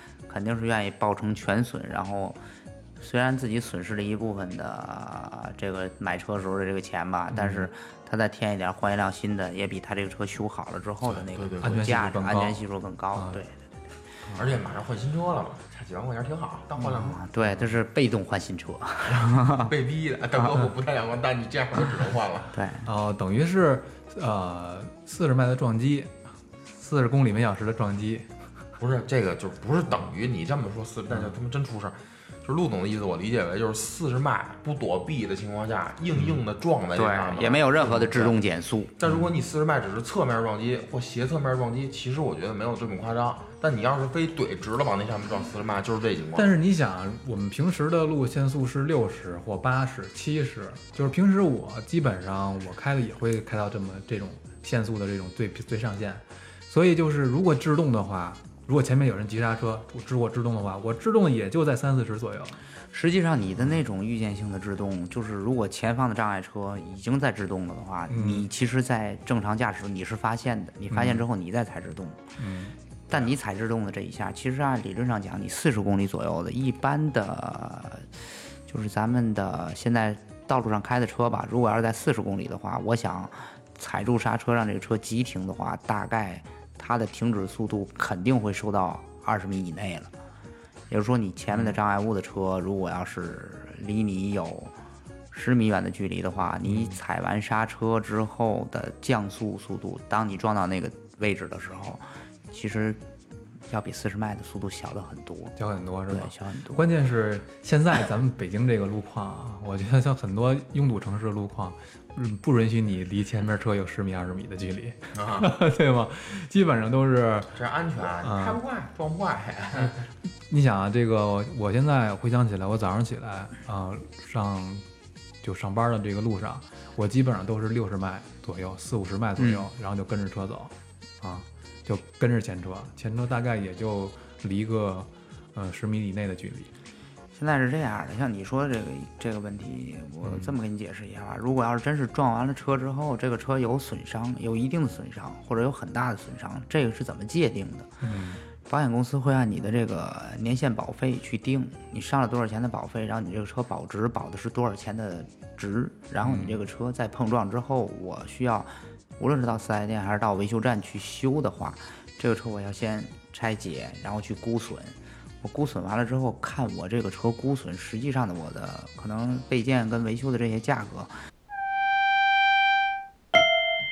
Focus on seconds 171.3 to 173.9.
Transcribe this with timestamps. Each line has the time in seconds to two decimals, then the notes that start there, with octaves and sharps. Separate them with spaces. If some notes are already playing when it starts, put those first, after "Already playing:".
171.51 G5
173.34 E5 F5 C7 G7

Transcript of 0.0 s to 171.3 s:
肯定是愿意报成全损，然后虽然自己损失了一部分的这个买车时候的这个钱吧，但是他再添一点换一辆新的，也比他这个车修好了之后的那个价值、安全系数更高啊。对。而且马上换新车了嘛，差几万块钱挺好，当换辆车。啊，对，这是被动换新车。被逼的，大哥我不太想换，但你这样我就只能换了。对，哦，等于是呃四十迈的撞击，四十公里每小时的撞击，不是这个，就不是等于你这么说四，但是他妈真出事儿。就是陆总的意思，我理解为就是四十迈不躲避的情况下，硬硬的撞在这上面，对，也没有任何的制动减速。但如果你四十迈只是侧面撞击或斜侧面撞击，其实我觉得没有这么夸张。但你要是非怼直了往那上面撞四十迈，就是这情况。但是你想，我们平时的路限速是六十或八十、七十，就是平时我基本上我开的也会开到这么这种限速的这种最最上限。所以就是如果制动的话，如果前面有人急刹车，我制我制动的话，我制动也就在三四十左右。实际上，你的那种预见性的制动，就是如果前方的障碍车已经在制动了的话，嗯你其实，在正常驾驶你是发现的，你发现之后你再踩制动。嗯，但你踩制动的这一下，其实按理论上讲，你四十公里左右的一般的，就是咱们的现在道路上开的车吧，如果要是在四十公里的话，我想踩住刹车让这个车急停的话，大概它的停止速度肯定会收到二十米以内了。也就是说，你前面的障碍物的车，如果要是离你有十米远的距离的话，你踩完刹车之后的降速速度，当你撞到那个位置的时候，其实要比四十迈的速度小了很多，小很多是对吧？，小很多。关键是现在咱们北京这个路况啊，我觉得像很多拥堵城市的路况，嗯，不允许你离前面车有十米、二十米的距离，啊，对吗？基本上都是，这是安全，啊开不坏，撞不坏。你想啊，这个我现在回想起来，我早上起来啊、上就上班的这个路上，我基本上都是六十迈左右，四五十迈左右，然后就跟着车走，啊，就跟着前车，前车大概也就离个呃十米以内的距离。现在是这样的，像你说的这个这个问题，我这么给你解释一下吧。如果要是真是撞完了车之后，这个车有损伤，有一定的损伤，或者有很大的损伤，这个是怎么界定的？嗯，保险公司会按你的这个年限保费去定，你上了多少钱的保费，然后你这个车保值保的是多少钱的值，然后你这个车在碰撞之后，我需要 无论是到四 S 店还是到维修站去修的话，这个车我要先拆解，然后去估损。我估损完了之后，看我这个车估损实际上的我的可能备件跟维修的这些价格